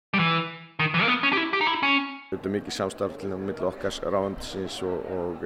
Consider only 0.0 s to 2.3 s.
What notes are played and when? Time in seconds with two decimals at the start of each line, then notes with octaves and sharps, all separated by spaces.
0.14 G3
0.19 E3
0.79 D#3
0.94 E3
1.02 A#3
1.08 B3
1.23 C#4
1.33 G4
1.37 E4
1.53 G4
1.61 D#4
1.67 E4
1.83 C#4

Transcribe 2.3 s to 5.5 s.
auðvitað mikið samstarf til og með okkar ráðamtisins og, og